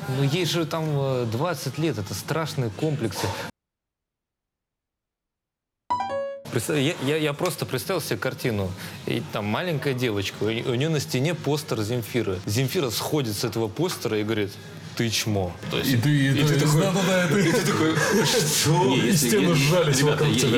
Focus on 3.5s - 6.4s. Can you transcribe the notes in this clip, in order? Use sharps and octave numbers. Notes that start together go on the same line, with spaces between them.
B5
G5
C#5